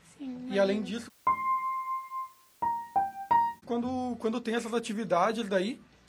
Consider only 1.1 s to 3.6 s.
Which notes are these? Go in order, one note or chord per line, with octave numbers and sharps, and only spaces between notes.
C6
A#5
G5
A#5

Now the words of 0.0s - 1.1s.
Sim, E além disso,